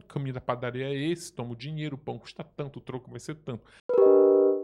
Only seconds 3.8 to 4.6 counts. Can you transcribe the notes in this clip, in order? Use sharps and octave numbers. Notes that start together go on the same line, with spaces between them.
D4 G4 A#4 B4 D#5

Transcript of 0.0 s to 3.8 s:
O caminho da padaria é esse, toma o dinheiro, o pão custa tanto, o troco vai ser tanto.